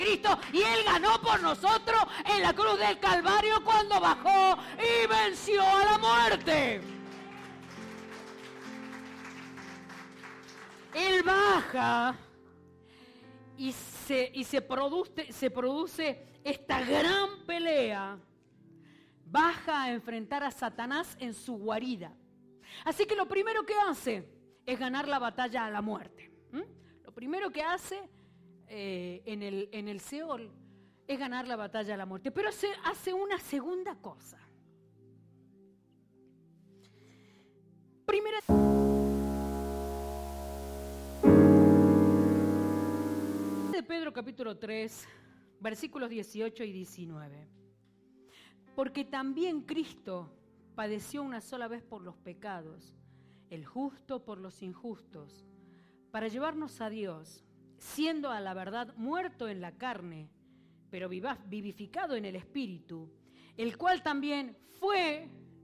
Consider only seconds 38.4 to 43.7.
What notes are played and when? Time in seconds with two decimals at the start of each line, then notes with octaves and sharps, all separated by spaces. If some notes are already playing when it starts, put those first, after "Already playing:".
38.49 C#2 C#3 G#3
41.23 G2 D#3 A#3 C#4 G#4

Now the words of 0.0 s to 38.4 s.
Cristo y Él ganó por nosotros en la cruz del Calvario cuando bajó y venció a la muerte. Él baja y se, se produce esta gran pelea. Baja a enfrentar a Satanás en su guarida. Así que lo primero que hace es ganar la batalla a la muerte. Lo primero que hace eh, en, el, en el Seol es ganar la batalla a la muerte. Pero se hace una segunda cosa. Primera